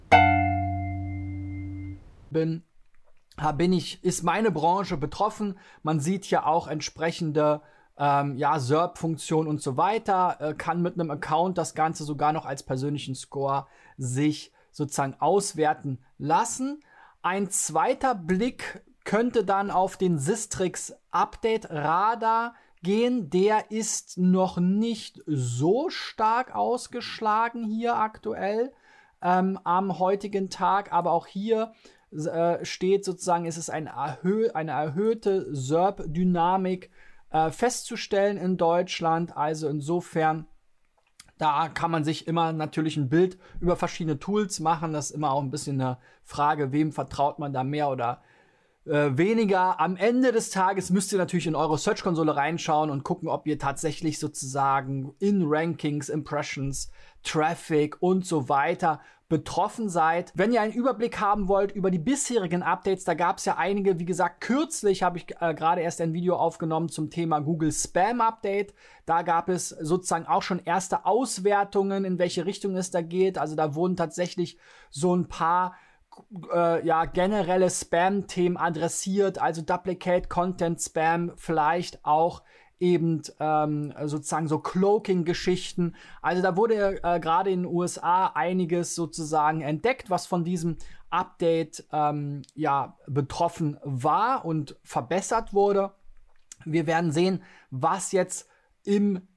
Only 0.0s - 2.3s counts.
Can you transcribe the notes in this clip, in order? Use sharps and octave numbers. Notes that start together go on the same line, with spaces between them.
F#2 D4 F5 F#5 A5 C7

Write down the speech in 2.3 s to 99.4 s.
bin, bin ich, ist meine Branche betroffen. Man sieht hier auch entsprechende ähm, ja, SERP-Funktion und so weiter, äh, kann mit einem Account das Ganze sogar noch als persönlichen Score sich sozusagen auswerten lassen. Ein zweiter Blick könnte dann auf den Sistrix Update Radar gehen. Der ist noch nicht so stark ausgeschlagen hier aktuell ähm, am heutigen Tag, aber auch hier äh, steht sozusagen, ist es ein erhö eine erhöhte SERP-Dynamik äh, festzustellen in Deutschland. Also insofern Da kann man sich immer natürlich ein Bild über verschiedene Tools machen. Das ist immer auch ein bisschen eine Frage, wem vertraut man da mehr oder äh, weniger. Am Ende des Tages müsst ihr natürlich in eure Search-Konsole reinschauen und gucken, ob ihr tatsächlich sozusagen in Rankings, Impressions, Traffic und so weiter betroffen seid. Wenn ihr einen Überblick haben wollt über die bisherigen Updates, da gab es ja einige, wie gesagt, kürzlich habe ich äh, gerade erst ein Video aufgenommen zum Thema Google Spam Update. Da gab es sozusagen auch schon erste Auswertungen, in welche Richtung es da geht. Also da wurden tatsächlich so ein paar äh, ja generelle Spam-Themen adressiert, also Duplicate Content Spam, vielleicht auch eben ähm, sozusagen so Cloaking-Geschichten. Also da wurde äh, gerade in den USA einiges sozusagen entdeckt, was von diesem Update ähm, ja betroffen war und verbessert wurde. Wir werden sehen, was jetzt im